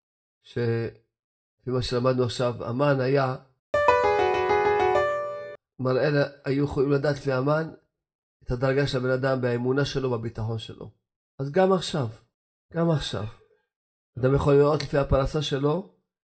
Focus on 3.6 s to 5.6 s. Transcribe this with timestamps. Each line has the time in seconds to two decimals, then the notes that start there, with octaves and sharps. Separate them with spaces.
3.74 D5
3.88 B4
4.04 G#4
4.19 F#4
4.34 F#4
4.49 G#4
4.65 G#4
4.80 F#4
4.95 D5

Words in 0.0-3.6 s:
שלפי מה שלמדנו עכשיו, המן היה,